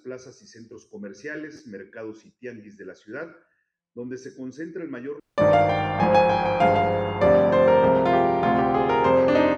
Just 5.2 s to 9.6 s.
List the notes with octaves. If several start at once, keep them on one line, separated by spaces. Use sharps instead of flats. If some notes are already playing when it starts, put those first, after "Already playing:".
G#1 G2 D#3 D5
F5
G5
G#1 G#2 F3 G#5
G#5
G5
G5
G#1 G2 F3 G#3 F5
F5
F1 F2 D3 G3 D5
C5
A#4
C2 C3 F3 G#3
F4
G4
D2 C3 G3 F4
G4
G#4
A#4
F2 C3 G3 C5
D4
D#4